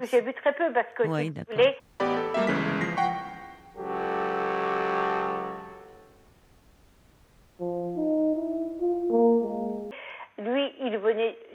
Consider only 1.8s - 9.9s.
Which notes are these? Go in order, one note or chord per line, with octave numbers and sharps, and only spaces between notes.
A1 B3 G4 D5 B5
A4
G3 A3 A#3 G4 E5
G1 C#3 E3 G#3 B6
F3 A#6 C7
F#5 G5 C#6
C#2 F#3 G4 A4
F3
D#4
E4
F4
A#3
G#3